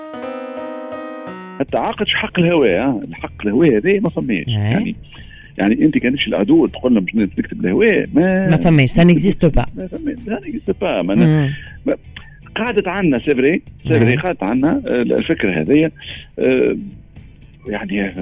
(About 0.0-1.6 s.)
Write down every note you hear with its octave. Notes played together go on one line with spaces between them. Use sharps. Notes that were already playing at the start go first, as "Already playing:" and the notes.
Already playing: D#4
B3
C4
D#4
D#4
F#3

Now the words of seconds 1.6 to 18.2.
التعاقد في حق الهواء الحق الهواء هذا ما فماش يعني يعني أنت كان تمشي العدو تقول لهم باش نكتب الهواء ما ما فماش ça n'existe pas ما فماش ça n'existe pas قعدت عنا c'est vrai c'est vrai قعدت عنا آه، الفكرة هذه آه، يعني